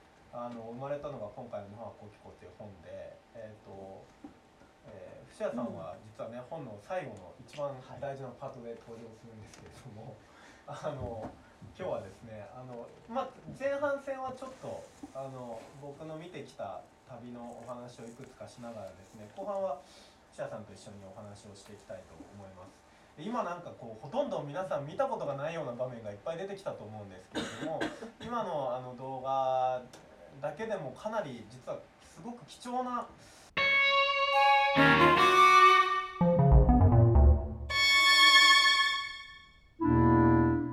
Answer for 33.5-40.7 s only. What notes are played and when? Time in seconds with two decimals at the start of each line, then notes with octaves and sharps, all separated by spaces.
33.58 C#5
34.33 G#5
34.76 D#2 C#4
35.00 F4
35.17 F#4 D6
36.21 F3
36.39 C#3
36.51 A#1
36.69 B3
36.80 F#2
36.92 A#2
37.15 D2
37.73 C#6 A6
39.81 E2 B2 A#3 D4 E4